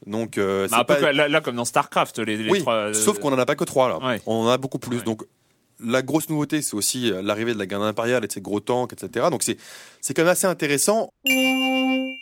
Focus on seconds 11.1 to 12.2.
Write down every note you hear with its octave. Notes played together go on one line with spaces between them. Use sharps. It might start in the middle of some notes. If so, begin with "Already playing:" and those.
C4 D7 F7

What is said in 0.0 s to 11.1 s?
Donc, euh, bah, pas... là, comme dans Starcraft, les, les oui, trois, sauf qu'on en a pas que trois là. On en a beaucoup plus. Donc, la grosse nouveauté, c'est aussi euh, l'arrivée de la garde impériale et de ses gros tanks, etc. Donc c'est c'est quand même assez intéressant.